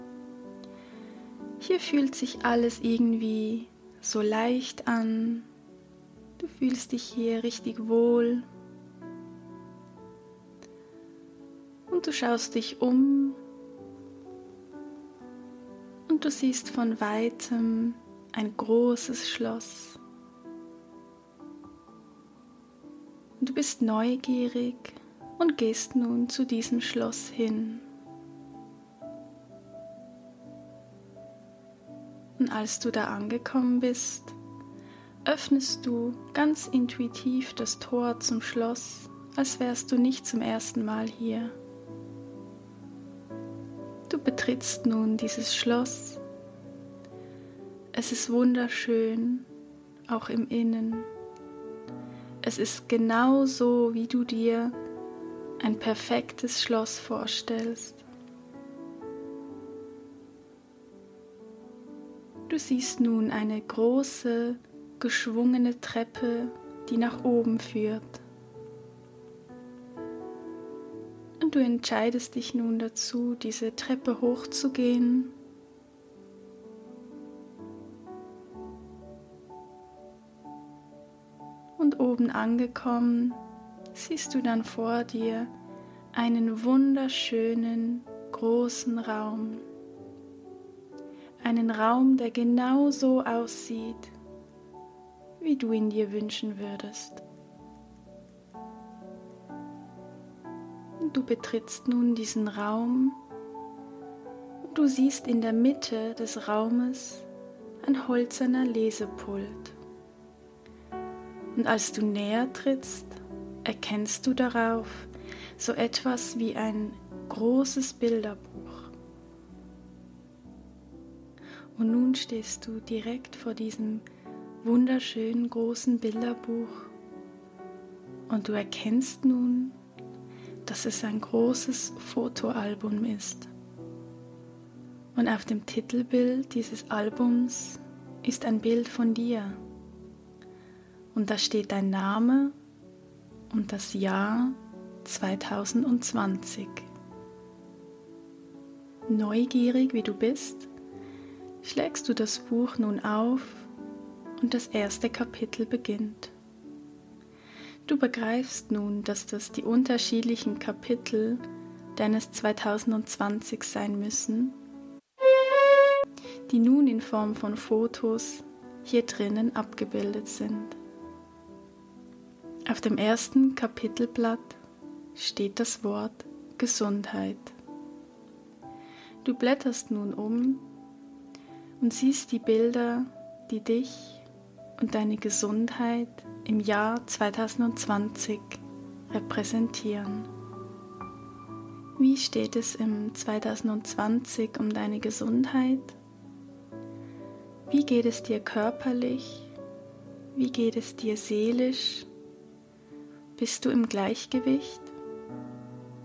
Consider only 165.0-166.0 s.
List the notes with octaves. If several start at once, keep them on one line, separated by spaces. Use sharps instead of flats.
C5
C#5